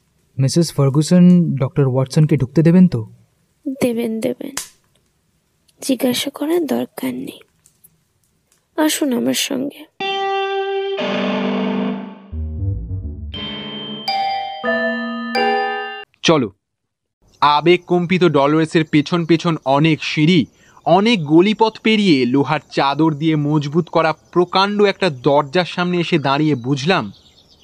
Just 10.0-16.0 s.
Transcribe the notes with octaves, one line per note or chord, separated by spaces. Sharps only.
G4
G3 A3 B3 A4 D5 D#5
D#2
G2
A1
F#2
D2
D3 G#3 A3 G7
D#5 F#5 G5
A#3 B4 E5 D#6 A6
G#4 B4 G5 G6 C7 F7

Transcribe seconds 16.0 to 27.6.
চলো। আবেগ কম্পিত ডলরেসের পেছন পেছন অনেক সিঁড়ি অনেক গলিপথ পেরিয়ে লোহার চাদর দিয়ে মজবুত করা প্রকাণ্ড একটা দরজার সামনে এসে দাঁড়িয়ে বুঝলাম,